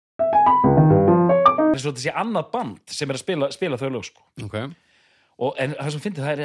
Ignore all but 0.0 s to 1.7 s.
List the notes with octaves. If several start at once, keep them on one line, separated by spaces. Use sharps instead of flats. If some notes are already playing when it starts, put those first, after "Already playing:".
E5
G#5
B5
C#2
D#3
G2
F3
C#5
D6
D#4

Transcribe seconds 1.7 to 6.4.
er svona þessi annað band sem er að spila, spila þau lög sko. Ok, og, en það sem fyndið, það er,